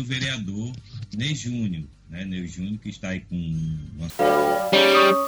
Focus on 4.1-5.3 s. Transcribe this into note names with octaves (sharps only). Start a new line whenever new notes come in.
D2 F#3 G3 F5
G3 C#4 D#4 G#4
C#6 D#6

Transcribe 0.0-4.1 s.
vereador Ney Júnior, né? Ney Júnior que está aí com uma